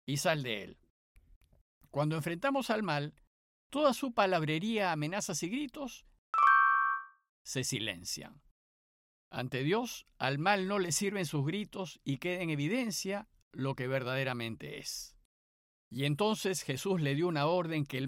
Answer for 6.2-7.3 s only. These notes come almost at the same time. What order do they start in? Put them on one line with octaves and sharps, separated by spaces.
E6 D6 C#6 G6